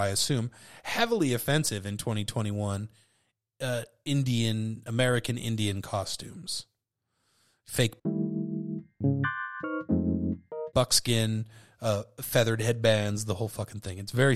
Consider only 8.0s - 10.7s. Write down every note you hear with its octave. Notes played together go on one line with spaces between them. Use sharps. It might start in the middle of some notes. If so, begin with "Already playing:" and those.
D#3 G3 A3 E4
G#2 C#3
C6 D6 F#6 G6 A6
D#4 B4 C5 C#6 F6
F2 F3 G#3 A3 C4 D#4
A#4 D#5